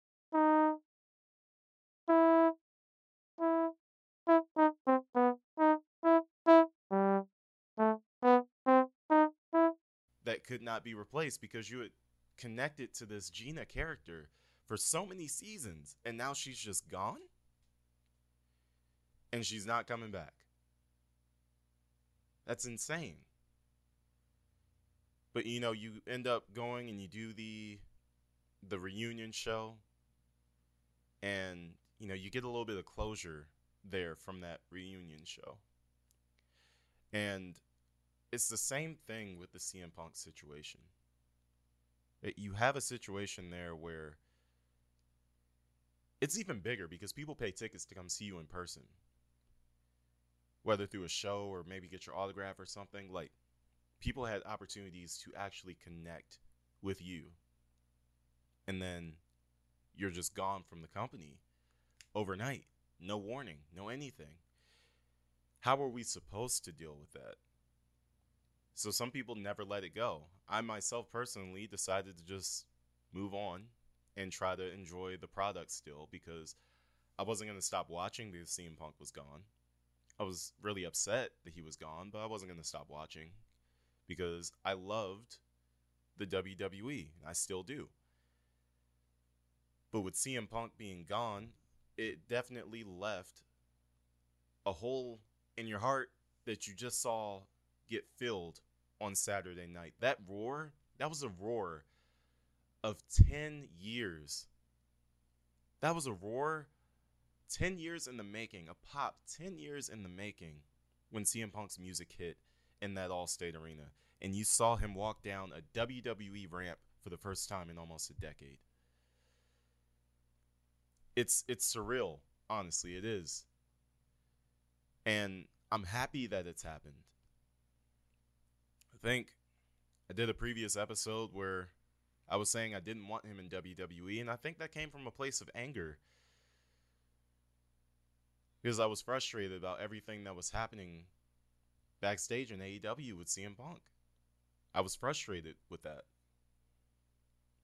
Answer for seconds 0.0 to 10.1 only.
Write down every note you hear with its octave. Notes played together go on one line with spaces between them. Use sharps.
D#4
E4
E4
E4
D#4
C4
B3
D#4
E4
E4
G3
A3
B3
C4
D#4
E4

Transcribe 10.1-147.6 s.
that could not be replaced because you had connected to this Gina character for so many seasons and now she's just gone? And she's not coming back. That's insane. But you know, you end up going and you do the the reunion show and you know, you get a little bit of closure there from that reunion show. And it's the same thing with the CM Punk situation. It, you have a situation there where it's even bigger because people pay tickets to come see you in person. Whether through a show or maybe get your autograph or something, like people had opportunities to actually connect with you. And then you're just gone from the company overnight. No warning, no anything. How are we supposed to deal with that? So some people never let it go. I myself personally decided to just move on and try to enjoy the product still because I wasn't going to stop watching because CM Punk was gone. I was really upset that he was gone, but I wasn't going to stop watching because I loved the WWE. I still do. But with CM Punk being gone, it definitely left a hole in your heart that you just saw get filled on Saturday night. That roar, that was a roar of 10 years. That was a roar 10 years in the making, a pop 10 years in the making when CM Punk's music hit in that Allstate Arena. And you saw him walk down a WWE ramp for the first time in almost a decade. It's it's surreal, honestly, it is. And I'm happy that it's happened. I think I did a previous episode where I was saying I didn't want him in WWE, and I think that came from a place of anger. Because I was frustrated about everything that was happening backstage in AEW with CM Punk. I was frustrated with that.